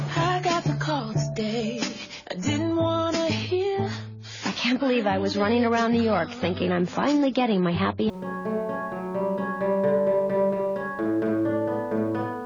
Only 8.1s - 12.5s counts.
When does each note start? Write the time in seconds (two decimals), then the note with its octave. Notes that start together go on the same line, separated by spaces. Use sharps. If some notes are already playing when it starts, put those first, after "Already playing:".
Already playing: F#3
8.22 C#4
8.45 A3
8.69 C#4
8.92 F#3
9.14 G3
9.38 C#4
9.61 G3
9.84 D3
10.07 G3
10.30 G3
10.52 G3
10.76 C#4
10.99 A2
11.22 A2
11.45 D4
11.67 B3
11.91 A2
12.15 B3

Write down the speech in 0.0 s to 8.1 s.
I got the call today. I didn't wanna hear. I can't believe I was running around New York thinking I'm finally getting my happy